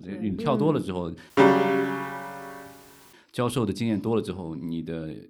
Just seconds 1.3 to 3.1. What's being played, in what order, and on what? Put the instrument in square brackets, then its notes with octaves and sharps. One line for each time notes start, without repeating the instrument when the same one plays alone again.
[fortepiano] C#3 F#3 G3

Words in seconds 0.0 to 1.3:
这个你跳多了之后，